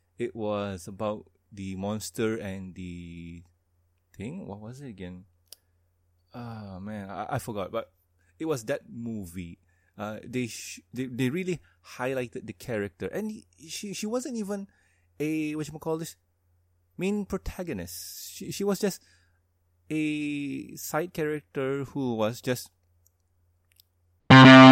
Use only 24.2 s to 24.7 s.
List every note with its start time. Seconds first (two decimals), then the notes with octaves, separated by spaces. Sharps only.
24.31 C3
24.45 C3